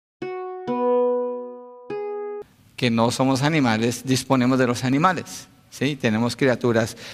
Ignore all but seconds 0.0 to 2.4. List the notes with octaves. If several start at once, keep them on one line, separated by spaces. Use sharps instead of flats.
F#4
B3
G#4